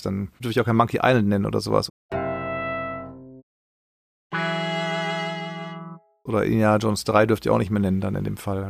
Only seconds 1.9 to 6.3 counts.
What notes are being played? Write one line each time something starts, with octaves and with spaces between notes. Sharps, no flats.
F#1 C3 C4 E5 F5
E3 F#3 G#4 E5